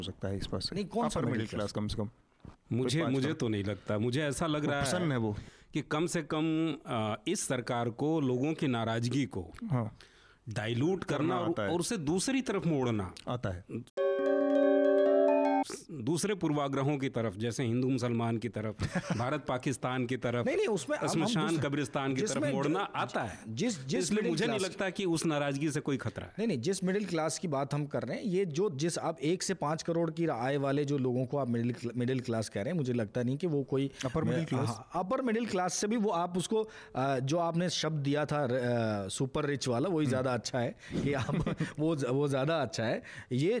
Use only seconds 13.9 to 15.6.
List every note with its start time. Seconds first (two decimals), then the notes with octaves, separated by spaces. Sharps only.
13.97 G4 C#5
14.19 C#4
14.26 D5
14.41 C#4
14.50 D5
14.55 C#5
14.63 G4
14.85 G4 D5
14.98 D5
15.06 C#4 E5
15.28 C#4 A5
15.45 G5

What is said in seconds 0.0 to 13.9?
सकता है इस से। नहीं, कौन सा मिडिल क्लास कम से कम। मुझे मुझे तो नहीं लगता। मुझे ऐसा लग रहा है, है वो। कि कम से कम इस सरकार को लोगों की नाराज़गी को हाँ। डाइल्यूट करना और, आता है। और उसे दूसरी तरफ़ मोड़ना। आता है।